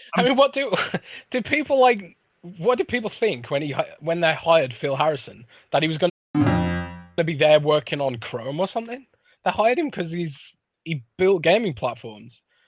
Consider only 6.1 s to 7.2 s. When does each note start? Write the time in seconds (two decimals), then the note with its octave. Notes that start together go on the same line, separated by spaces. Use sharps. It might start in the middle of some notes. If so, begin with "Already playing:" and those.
6.35 D3
6.41 C#3
6.47 F2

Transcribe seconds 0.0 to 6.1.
I'm mean, what do do people like? What did people think when he when they hired Phil Harrison that he was going